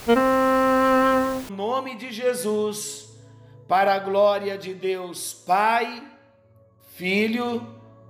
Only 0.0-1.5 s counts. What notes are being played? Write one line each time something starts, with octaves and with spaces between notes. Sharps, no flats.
A#3
C4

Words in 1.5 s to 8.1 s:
nome de Jesus, para a glória de Deus Pai, Filho